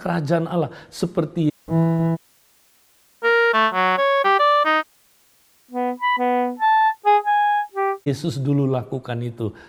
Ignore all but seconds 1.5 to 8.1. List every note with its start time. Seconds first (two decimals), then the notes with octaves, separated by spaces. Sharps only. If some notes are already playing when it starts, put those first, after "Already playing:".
1.70 E3
3.23 A#4
3.54 A3
3.74 F#3
3.98 C#5
4.25 G4
4.39 D5
4.65 D#4
5.72 B3
6.00 B5
6.19 B3
6.60 A5
7.06 G#4
7.24 G#5
7.74 G4